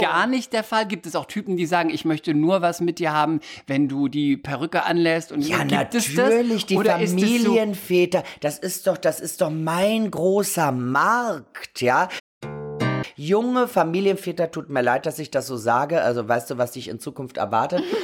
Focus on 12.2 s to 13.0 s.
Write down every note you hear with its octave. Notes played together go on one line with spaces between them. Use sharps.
D2
C3 G3 C4 D#4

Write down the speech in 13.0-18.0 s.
Junge Familienväter, tut mir leid, dass ich das so sage. Also weißt du, was dich in Zukunft erwartet?